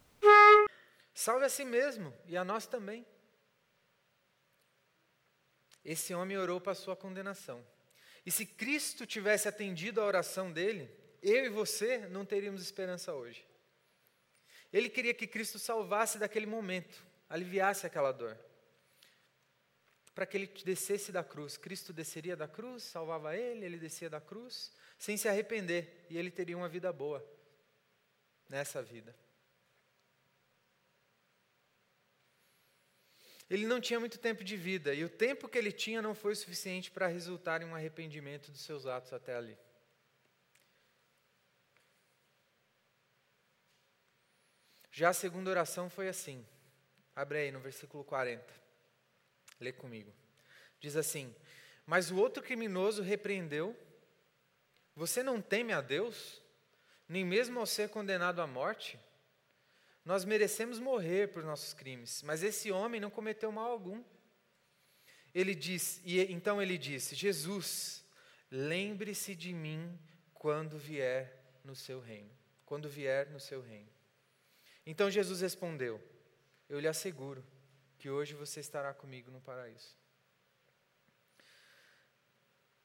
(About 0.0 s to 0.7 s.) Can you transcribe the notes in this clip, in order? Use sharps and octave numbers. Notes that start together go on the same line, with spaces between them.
G#4